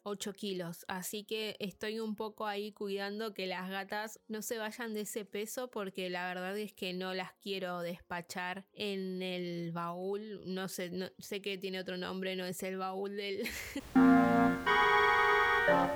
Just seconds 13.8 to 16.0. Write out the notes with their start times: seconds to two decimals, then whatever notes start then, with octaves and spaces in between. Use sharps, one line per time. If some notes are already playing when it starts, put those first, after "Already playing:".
13.96 A#2 F3 A#3 C4
14.67 G4 G#4 A#4 F#5 B5 C#6
15.68 C#3 F3 C4 D5